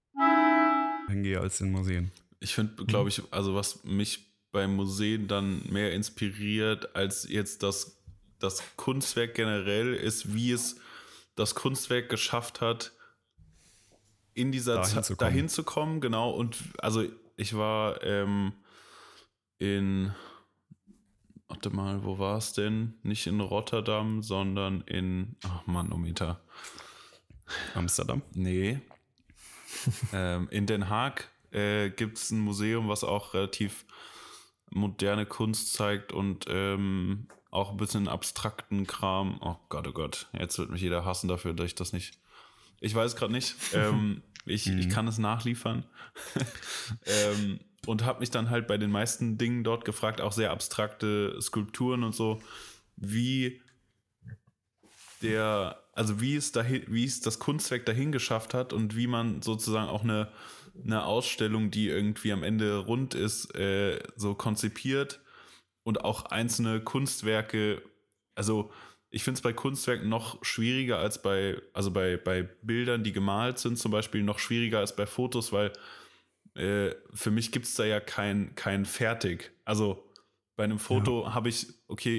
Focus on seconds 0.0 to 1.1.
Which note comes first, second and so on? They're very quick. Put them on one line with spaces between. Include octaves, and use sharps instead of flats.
C#4 E4 D#4